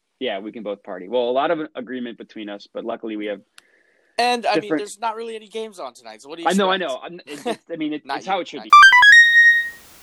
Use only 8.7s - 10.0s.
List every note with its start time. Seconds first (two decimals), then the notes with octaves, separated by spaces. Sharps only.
8.73 D6
8.83 G6
8.92 B5
9.02 G#6
9.12 A#6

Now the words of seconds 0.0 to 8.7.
yeah, we can both party. Well, a lot of agreement between us, but luckily we have. And I mean, there's not really any games on tonight, so what do you? I know, I expect? know. I'm, it, it's, I mean, it, it's you, how it should not be.